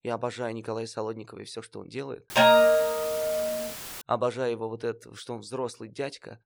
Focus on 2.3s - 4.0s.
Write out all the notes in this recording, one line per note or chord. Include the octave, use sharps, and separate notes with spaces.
A#3 D#5 A#5